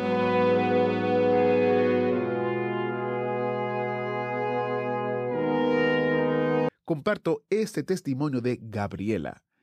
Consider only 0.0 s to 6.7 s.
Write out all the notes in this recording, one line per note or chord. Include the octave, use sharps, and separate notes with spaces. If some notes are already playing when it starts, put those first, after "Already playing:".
Already playing: G#2 F#3 B3
B4
G#4
F#4
B2 G#3 B3 F4
G#4
D#2 D#3 G#3 B3 A#4
D#4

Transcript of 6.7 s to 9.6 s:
comparto este testimonio de Gabriela.